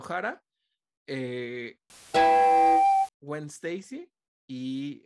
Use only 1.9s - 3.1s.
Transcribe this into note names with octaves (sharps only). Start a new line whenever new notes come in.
E4 B4 E5 G5